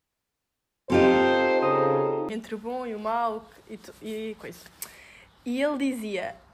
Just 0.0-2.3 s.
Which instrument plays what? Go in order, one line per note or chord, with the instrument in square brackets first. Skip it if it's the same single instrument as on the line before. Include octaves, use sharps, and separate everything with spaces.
[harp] C4 F4 [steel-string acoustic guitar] D#4 G4 A4 [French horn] C5
[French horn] C#3 [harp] A#5 D#6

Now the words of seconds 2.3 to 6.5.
entre o bom e o mau e, e coisa. E ele dizia,